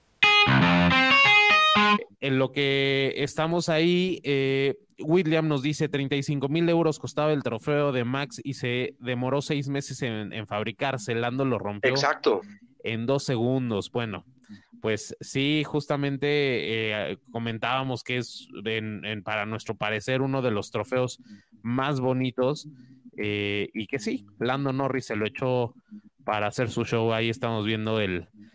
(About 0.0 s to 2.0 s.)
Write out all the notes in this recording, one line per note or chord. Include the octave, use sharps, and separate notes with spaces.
G#4
C2
F2
C4
C#5
G#4
D#5
G#3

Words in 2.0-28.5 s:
Eh, en lo que estamos ahí, eh, William nos dice 35 mil euros costaba el trofeo de Max y se demoró seis meses en, fabricarse. Lando lo rompió. Exacto. En dos segundos. Bueno, pues sí, justamente eh, comentábamos que es para nuestro parecer uno de los trofeos más bonitos eh, y que sí, Lando Norris se lo echó para hacer su show. Ahí estamos viendo el,